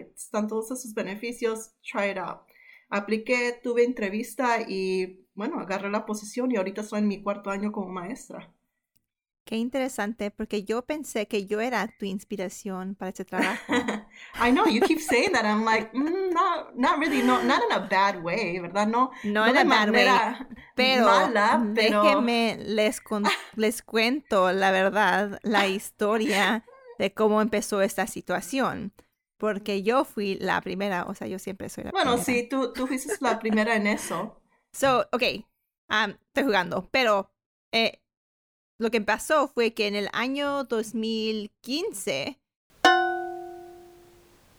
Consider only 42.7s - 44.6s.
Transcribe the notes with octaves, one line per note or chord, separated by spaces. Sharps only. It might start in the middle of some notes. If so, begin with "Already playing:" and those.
F4 F#5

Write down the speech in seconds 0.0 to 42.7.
están todos esos beneficios, try it out. Apliqué, tuve entrevista y bueno, agarré la posición y ahorita estoy en mi cuarto año como maestra. Qué interesante, porque yo pensé que yo era tu inspiración para este trabajo. I know, you keep saying that. I'm like, mm, not, not really, no, not in a bad way, ¿verdad? No, no, no in a bad way. Pero, mala, pero... déjenme les, les cuento la verdad, la historia de cómo empezó esta situación. Porque yo fui la primera, o sea, yo siempre soy la primera. Bueno, sí, tú, tú fuiste la primera en eso. So, ok, um, estoy jugando, pero eh, lo que pasó fue que en el año 2015,